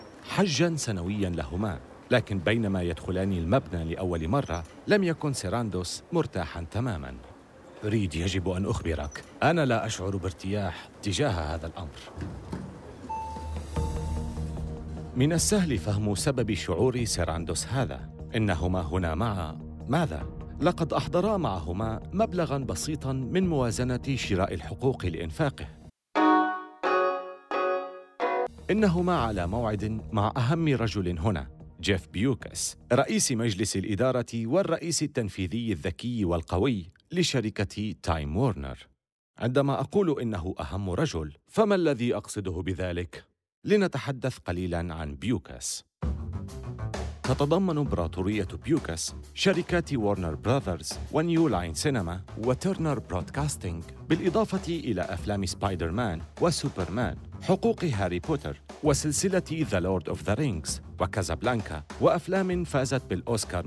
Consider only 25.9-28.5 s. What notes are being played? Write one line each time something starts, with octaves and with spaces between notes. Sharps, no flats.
G#3 D#4 F#4
F#3 C#4 G#4
F#3 C#4 G#4
C#3 F#3 B3